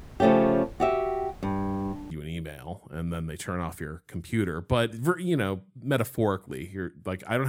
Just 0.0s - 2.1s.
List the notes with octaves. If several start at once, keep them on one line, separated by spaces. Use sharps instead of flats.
C#3 F3 A3 C#4 G4
F#4 G4 E5
G2